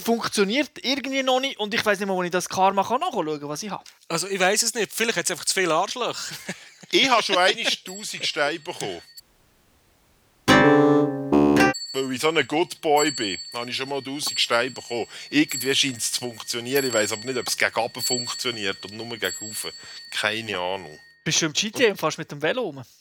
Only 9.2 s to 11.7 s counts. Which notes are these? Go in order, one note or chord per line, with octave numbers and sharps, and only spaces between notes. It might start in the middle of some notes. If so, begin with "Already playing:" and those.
G#1 C#3 C4 D5
D3
D2
C3 G4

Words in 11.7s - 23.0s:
Weil ich so ein Good Boy bin, dann habe ich schon mal 1000 Steine bekommen. Irgendwie scheint es zu funktionieren. Ich weiß aber nicht, ob es gegen oben funktioniert oder nur gegen oben. Keine Ahnung. Bist du im GTA und fährst mit dem Velo rum?